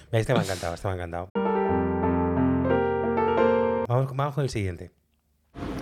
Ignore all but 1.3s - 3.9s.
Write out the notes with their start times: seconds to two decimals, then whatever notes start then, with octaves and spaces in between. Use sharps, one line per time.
1.35 G3 A#4
1.45 A4
1.55 G4
1.65 F2 A4
2.03 F2 A4
2.37 C3
2.65 C5
2.70 A#3 G4 A#4
3.04 A#3
3.17 A4
3.28 A#4
3.37 A#3 A4 C5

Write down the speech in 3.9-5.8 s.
Vamos, vamos con el siguiente.